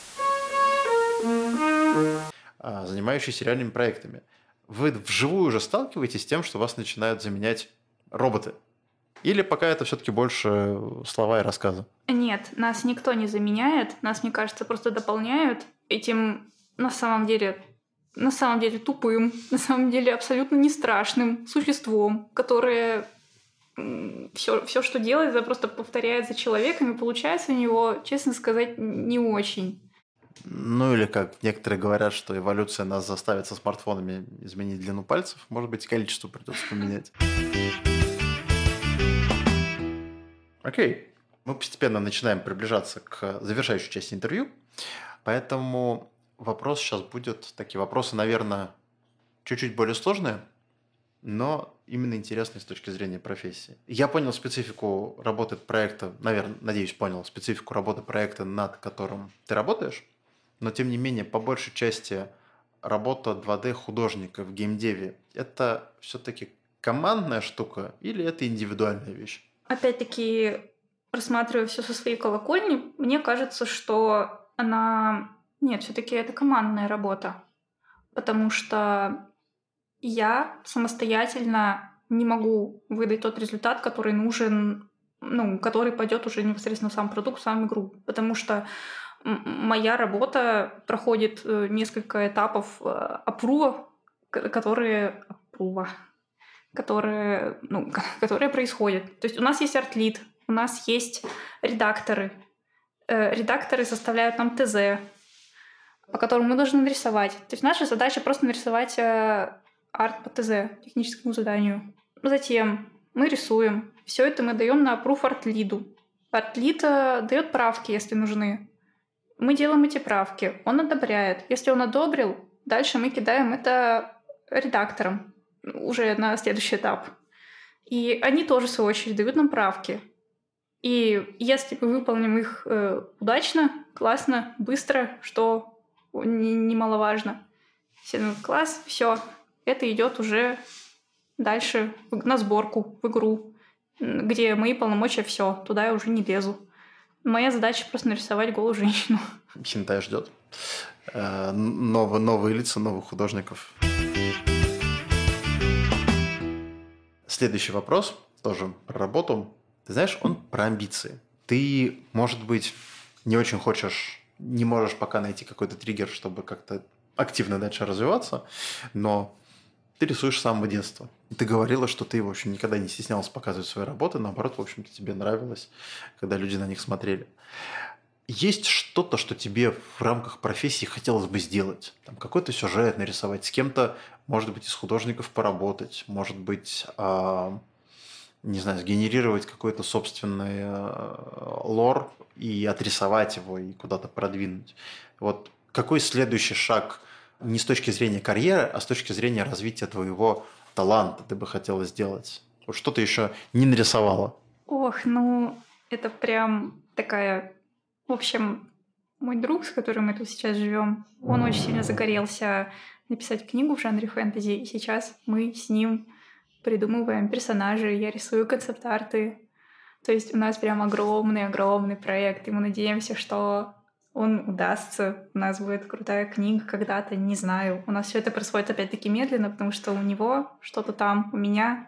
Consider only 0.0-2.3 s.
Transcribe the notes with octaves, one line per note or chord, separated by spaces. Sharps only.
C#5
C#5
A#4
A#3
D#4
D#3